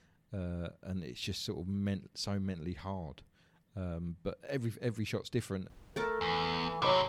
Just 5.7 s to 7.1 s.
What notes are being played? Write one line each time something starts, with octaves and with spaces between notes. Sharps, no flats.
A3 A4 A#4 A5
E2 E3
A2 C3 F#3 C#5 B5 D6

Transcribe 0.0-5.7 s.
uh, and it's just sort of meant so mentally hard. Um, but every every shot's different.